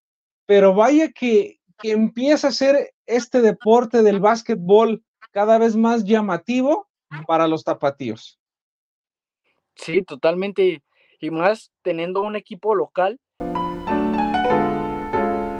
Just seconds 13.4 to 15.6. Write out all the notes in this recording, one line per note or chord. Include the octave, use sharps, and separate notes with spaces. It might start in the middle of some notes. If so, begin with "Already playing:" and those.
Already playing: F3 B3 D4 F4
B5
F#3 A3 D4 A5
A5
G#5
F#5
B4
D3 G#3 B3 F4 A4
C#3 G#3 C#4 F4 A4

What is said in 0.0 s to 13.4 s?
pero vaya que, que empieza a ser este deporte del básquetbol cada vez más llamativo para los tapatíos. Sí, totalmente. Y más teniendo un equipo local